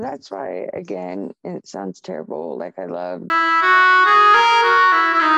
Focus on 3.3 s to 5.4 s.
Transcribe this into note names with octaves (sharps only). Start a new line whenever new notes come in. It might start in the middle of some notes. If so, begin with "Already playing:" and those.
Already playing: E4
F#4
G#4
A#4
F#4
E4
E4
D#4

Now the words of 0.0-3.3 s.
that's why again and it sounds terrible like i love